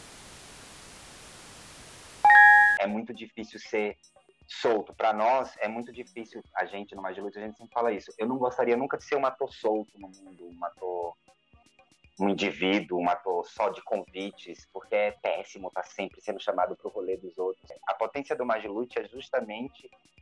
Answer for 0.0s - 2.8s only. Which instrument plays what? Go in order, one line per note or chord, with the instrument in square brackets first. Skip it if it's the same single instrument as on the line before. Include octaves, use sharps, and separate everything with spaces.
[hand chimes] G#5
A#6
G#6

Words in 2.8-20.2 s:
É muito difícil ser solto. Para nós, é muito difícil, a gente no Magilute, a gente sempre fala isso. Eu não gostaria nunca de ser um ator solto no mundo, um ator, um indivíduo, um ator só de convites, porque é péssimo tá sempre sendo chamado para o rolê dos outros. A potência do Magilute é justamente